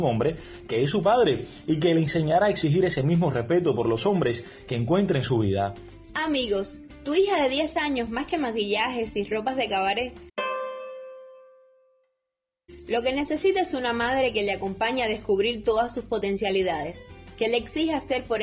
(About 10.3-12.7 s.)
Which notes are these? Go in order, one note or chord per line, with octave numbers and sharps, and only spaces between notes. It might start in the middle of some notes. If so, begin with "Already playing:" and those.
C5 D5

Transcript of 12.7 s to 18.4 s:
lo que necesita es una madre que le acompañe a descubrir todas sus potencialidades, que le exija hacer por